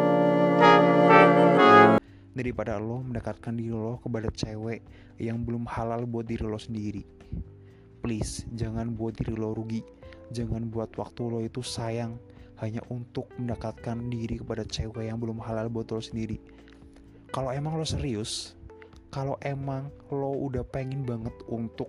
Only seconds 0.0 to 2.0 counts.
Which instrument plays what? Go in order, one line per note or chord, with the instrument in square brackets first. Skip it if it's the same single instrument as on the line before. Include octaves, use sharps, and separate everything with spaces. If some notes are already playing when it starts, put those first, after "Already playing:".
Already playing: [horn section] C#3 F3 A#3 D4
G#4 A#4
G4 A4
A2 F3 A3 C#4 E4 F#4 G#4